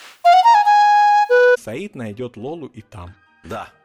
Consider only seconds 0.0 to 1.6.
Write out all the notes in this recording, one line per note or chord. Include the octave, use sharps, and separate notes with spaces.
F5
F#5
A#5
G#5
G#5
B4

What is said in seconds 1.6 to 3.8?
Саид найдет Лолу и там. Да,